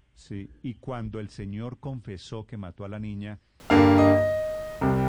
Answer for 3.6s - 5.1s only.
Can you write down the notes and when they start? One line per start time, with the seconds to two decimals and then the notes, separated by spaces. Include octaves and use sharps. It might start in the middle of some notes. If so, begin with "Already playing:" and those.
3.70 G2 D3 G3 A#3 F5
3.98 D#5
4.81 C2 C3 G3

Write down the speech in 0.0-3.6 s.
Sí, y cuando el señor confesó que mató a la niña,